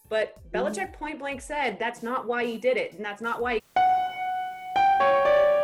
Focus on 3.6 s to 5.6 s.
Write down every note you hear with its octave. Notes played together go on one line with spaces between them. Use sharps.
F#5
G5
C#5
D5